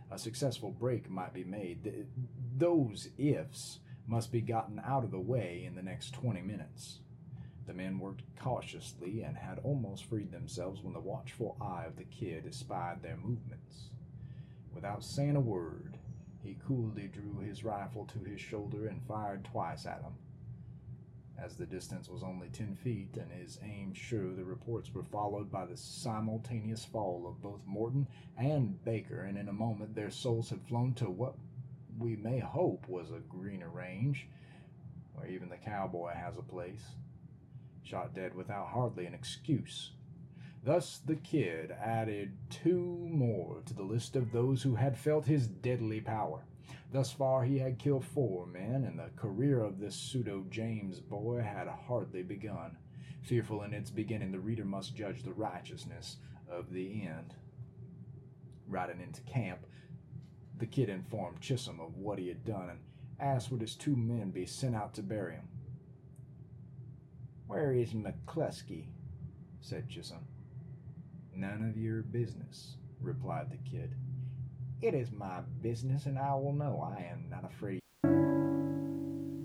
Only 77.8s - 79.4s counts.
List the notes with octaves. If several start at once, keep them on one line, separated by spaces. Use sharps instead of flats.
G2 D3 C#4 D4 E4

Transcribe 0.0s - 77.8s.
a successful break might be made. those ifs must be gotten out of the way in the next 20 minutes. The men worked cautiously and had almost freed themselves when the watchful eye of the kid espied their movements. Without saying a word, he coolly drew his rifle to his shoulder and fired twice at him. As the distance was only ten feet and his aim sure, the reports were followed by the simultaneous fall of both Morton and Baker, and in a moment their souls had flown to what we may hope was a greener range, where even the cowboy has a place. Shot dead without hardly an excuse. Thus the kid added two more to the list of those who had felt his deadly power. Thus far he had killed four men, and the career of this pseudo James boy had hardly begun. Fearful in its beginning, the reader must judge the righteousness of the end. Riding into camp, the kid informed Chisholm of what he had done and asked would his two men be sent out to bury him. Where is McCluskey? said Chisholm. None of your business, replied the kid. It is my business, and I will know. I am not afraid